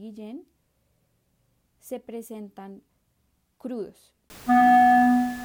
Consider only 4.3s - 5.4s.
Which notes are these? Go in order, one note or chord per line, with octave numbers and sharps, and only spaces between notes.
B3